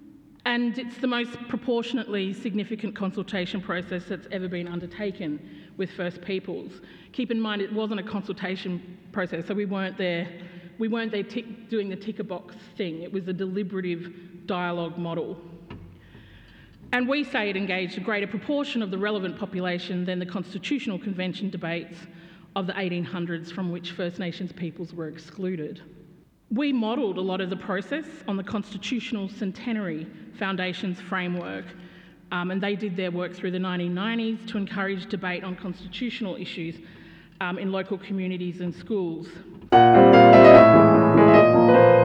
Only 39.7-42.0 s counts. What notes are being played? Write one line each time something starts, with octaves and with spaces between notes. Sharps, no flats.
A#2 F#5
G3 C4 F4
A#2 F5
G3 C4 F4 E5
D#5
A2 E5
E3 G#3
A2
E3 G#3
E5
A#2 D#5
F3 A#3
B4
A#2 C5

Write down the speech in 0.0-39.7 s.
And it's the most proportionately significant consultation process that's ever been undertaken with First Peoples. Keep in mind, it wasn't a consultation process, so we weren't there. We weren't there tick, doing the ticker box thing. It was a deliberative dialogue model. And we say it engaged a greater proportion of the relevant population than the Constitutional Convention debates of the 1800s from which First Nations peoples were excluded. We modelled a lot of the process on the Constitutional Centenary Foundation's framework, um, and they did their work through the 1990s to encourage debate on constitutional issues um, in local communities and schools.